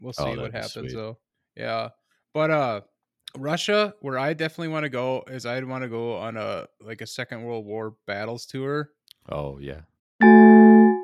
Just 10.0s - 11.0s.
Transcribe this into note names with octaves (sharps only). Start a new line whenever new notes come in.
A3 F#4 G#5 A6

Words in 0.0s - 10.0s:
We'll see Oh, what happens sweet. though. Yeah, but uh, Russia, where I definitely want to go is I'd want to go on a like a Second World War battles tour, Oh yeah,